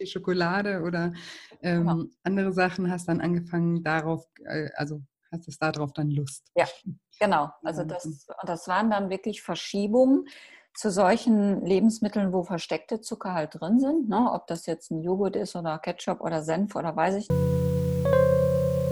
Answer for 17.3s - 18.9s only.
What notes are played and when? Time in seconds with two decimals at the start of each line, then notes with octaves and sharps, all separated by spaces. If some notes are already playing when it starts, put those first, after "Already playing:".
Already playing: F2 C#3 F3 B4
18.05 C#5
18.13 C5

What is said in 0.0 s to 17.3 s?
wie Schokolade oder ähm, genau. andere Sachen, hast dann angefangen darauf, äh, also hast es darauf dann Lust. Ja, genau. Also das, das waren dann wirklich Verschiebungen zu solchen Lebensmitteln, wo versteckte Zucker halt drin sind, ne? ob das jetzt ein Joghurt ist oder Ketchup oder Senf oder weiß ich